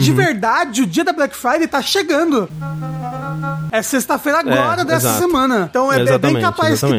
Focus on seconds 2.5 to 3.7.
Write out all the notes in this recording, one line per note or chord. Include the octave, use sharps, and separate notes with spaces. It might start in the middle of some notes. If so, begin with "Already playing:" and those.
Already playing: D#3
C#4
C4
C4
B3
D3 C4
D#3 C#4
C#4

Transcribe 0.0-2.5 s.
de verdade, o dia da Black Friday tá chegando.